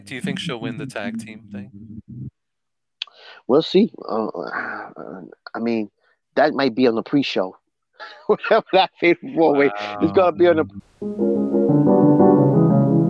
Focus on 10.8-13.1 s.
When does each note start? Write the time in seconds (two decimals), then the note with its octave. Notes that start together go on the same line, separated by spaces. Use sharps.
11.02 G#3
11.19 C#4 F4 A#4
11.35 G#3
11.52 C#4 F4 A#4
11.69 D3
11.86 G3 B3 D4 F#4
12.03 D3
12.19 G3 B3 D4 F#4
12.37 C#3
12.53 E3 G#3
12.70 C#3
12.87 E3 G#3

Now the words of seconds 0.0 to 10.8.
Do you think she'll win the tag team thing? We'll see. Uh, I mean, that might be on the pre-show. Whatever that fatal four way is gonna be on the